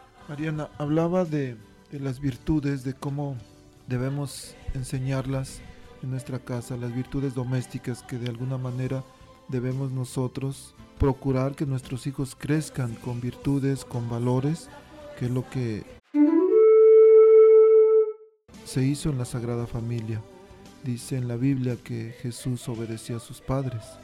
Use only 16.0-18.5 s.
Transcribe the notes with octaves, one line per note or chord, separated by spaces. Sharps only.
D4
E4
F#4
A4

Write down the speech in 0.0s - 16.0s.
Mariana, hablaba de, de las virtudes, de cómo debemos enseñarlas en nuestra casa, las virtudes domésticas que de alguna manera debemos nosotros procurar que nuestros hijos crezcan con virtudes, con valores, que es lo que